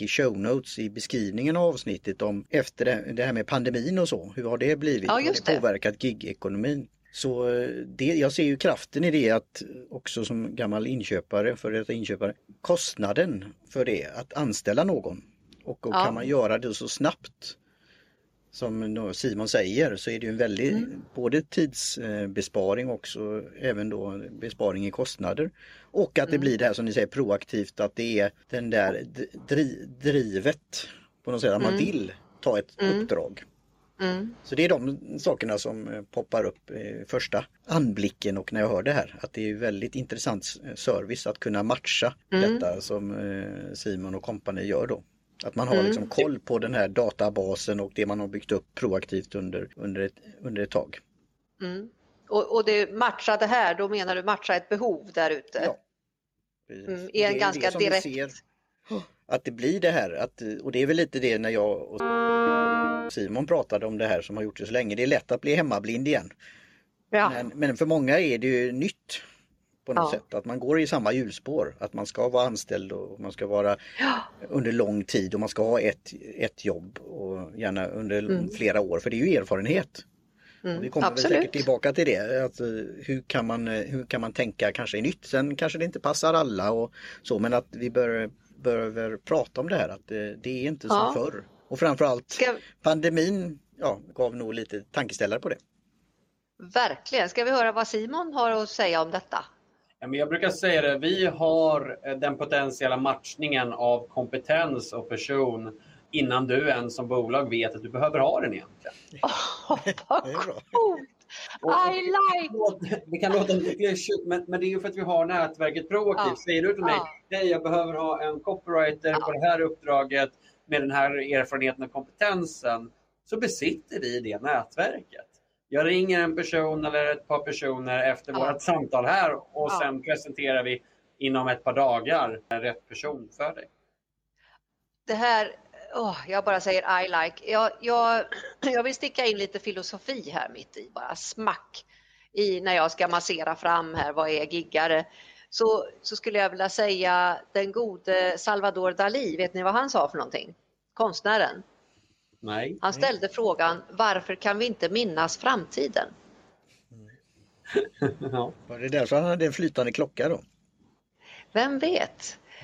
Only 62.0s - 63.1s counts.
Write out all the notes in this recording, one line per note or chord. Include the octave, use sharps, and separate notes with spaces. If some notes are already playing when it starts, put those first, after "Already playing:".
Already playing: A#3 G4
A#4
A#4
D#4
A#4
D#4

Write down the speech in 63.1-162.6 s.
Simon pratade om det här som har gjort det så länge, det är lätt att bli hemmablind igen. Ja. Men, men för många är det ju nytt på något ja. sätt, att man går i samma hjulspår, att man ska vara anställd och man ska vara ja. under lång tid och man ska ha ett, ett jobb och gärna under mm. flera år, för det är ju erfarenhet. Mm, vi kommer absolut. väl säkert tillbaka till det. Att, eh, hur, kan man, eh, hur kan man tänka kanske i nytt? Sen kanske det inte passar alla och så men att vi bör behöver prata om det här att det, det är inte som ja. förr. Och framförallt Ska... pandemin ja, gav nog lite tankeställare på det. Verkligen. Ska vi höra vad Simon har att säga om detta? Jag brukar säga det, vi har eh, den potentiella matchningen av kompetens och person innan du ens som bolag vet att du behöver ha den egentligen. Oh, vad coolt! I like! Det kan låta lite klyschigt men, men det är ju för att vi har nätverket proaktivt. Ja. Säger du till mig, hej jag behöver ha en copywriter ja. på det här uppdraget med den här erfarenheten och kompetensen så besitter vi det nätverket. Jag ringer en person eller ett par personer efter ja. vårt samtal här och ja. sen presenterar vi inom ett par dagar rätt person för dig. Det här oh, jag bara säger I like. Jag, jag, jag vill sticka in lite filosofi här mitt i, bara smack. I när jag ska massera fram här, vad är giggare? Så, så skulle jag vilja säga den gode Salvador Dalí, vet ni vad han sa för någonting? Konstnären. Nej. Han ställde Nej. frågan, varför kan vi inte minnas framtiden? ja. Var det därför han hade en flytande klocka då? Vem vet?